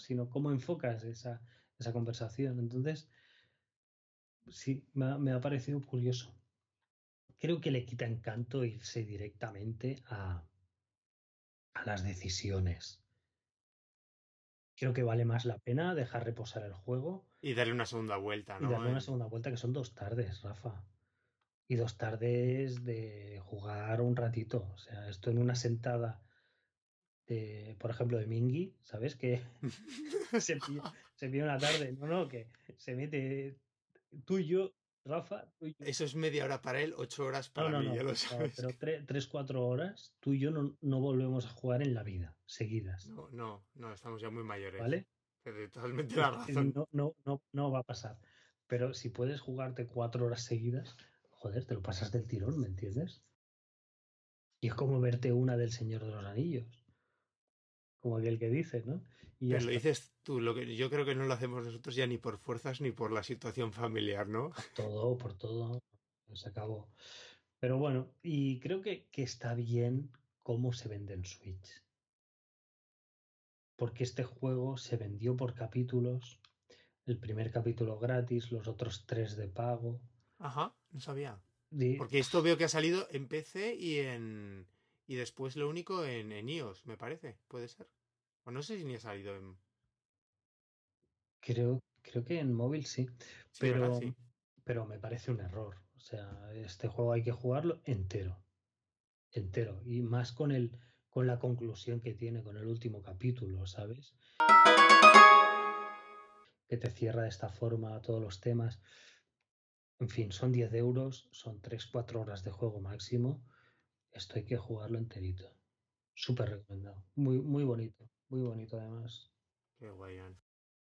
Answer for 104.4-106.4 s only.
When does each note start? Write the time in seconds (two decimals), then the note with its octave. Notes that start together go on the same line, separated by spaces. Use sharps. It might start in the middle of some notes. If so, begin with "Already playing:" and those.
Already playing: D#4 A#4
104.49 E5
104.65 E4 B4 D#5
104.77 C#5 C#6
104.89 C#5 C#6
105.02 D#5 D#6
105.14 G#4 C#5 D#5 C#6